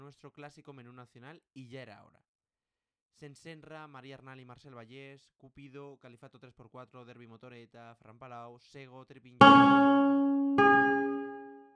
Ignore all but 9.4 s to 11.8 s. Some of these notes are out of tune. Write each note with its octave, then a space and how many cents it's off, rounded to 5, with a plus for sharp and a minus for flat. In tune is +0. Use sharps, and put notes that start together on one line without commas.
C#4 +5
G#4 -30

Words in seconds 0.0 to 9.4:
nuestro clásico menú nacional y ya era hora. Sensenra, María Arnal y Marcel Vallés, Cupido, Califato 3x4, Derby Motoreta, Fran Palau, Sego, Tripping